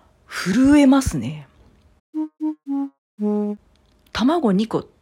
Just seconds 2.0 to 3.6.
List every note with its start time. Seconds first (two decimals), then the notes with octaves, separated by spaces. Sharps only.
2.14 D#4
2.41 D#4
2.67 C#4
3.19 G#3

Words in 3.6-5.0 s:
卵2個